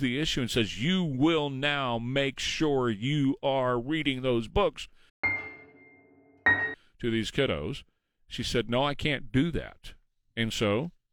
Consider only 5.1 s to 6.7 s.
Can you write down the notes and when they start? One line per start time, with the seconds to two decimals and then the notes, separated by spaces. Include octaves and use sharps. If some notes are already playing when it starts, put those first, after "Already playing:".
5.23 C7
6.46 A#6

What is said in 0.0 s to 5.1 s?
the issue and says, You will now make sure you are reading those books